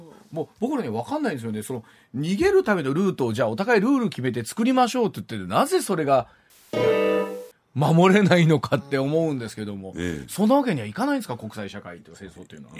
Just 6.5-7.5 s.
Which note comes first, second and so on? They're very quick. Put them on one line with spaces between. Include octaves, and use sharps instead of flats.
D#4 B4 G3 A4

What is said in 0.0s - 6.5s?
もう僕らに分かんないんですよね。その逃げるためのルートをじゃあお互いルール決めて作りましょうって言ってなぜそれが